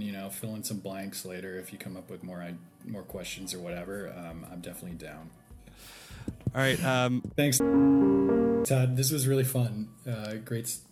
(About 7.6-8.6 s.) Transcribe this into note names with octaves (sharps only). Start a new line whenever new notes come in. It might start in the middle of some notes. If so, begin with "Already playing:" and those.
Already playing: A#3 C#4
C#3
G3
A#3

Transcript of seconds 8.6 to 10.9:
Todd. This was really fun. Uh, great,